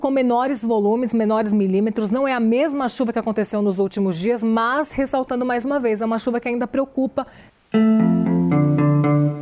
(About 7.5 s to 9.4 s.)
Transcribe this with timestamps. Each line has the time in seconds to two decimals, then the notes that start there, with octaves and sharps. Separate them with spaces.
7.74 A3
8.00 F2
8.26 F2
8.52 D3
8.78 D3
9.04 D3